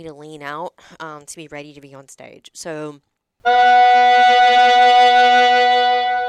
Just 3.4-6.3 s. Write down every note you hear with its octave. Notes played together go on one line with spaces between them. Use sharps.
B4 F#5